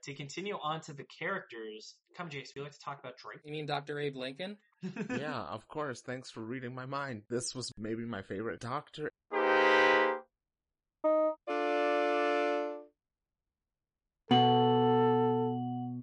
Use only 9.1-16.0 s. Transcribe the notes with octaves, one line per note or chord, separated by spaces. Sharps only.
A#3 D#4 G4 G#4 B4 C5
D#4
D4 F4 A4 D5
B2 A4 F#5 F#7